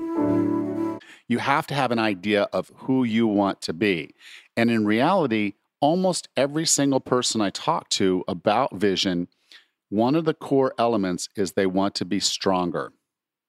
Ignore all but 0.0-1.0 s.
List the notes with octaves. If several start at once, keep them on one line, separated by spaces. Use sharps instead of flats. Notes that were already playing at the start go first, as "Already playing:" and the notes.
Already playing: E4
A2 F#3 A3 D4 A4
F#4
E4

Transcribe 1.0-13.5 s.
You have to have an idea of who you want to be. And in reality, almost every single person I talk to about vision, one of the core elements is they want to be stronger.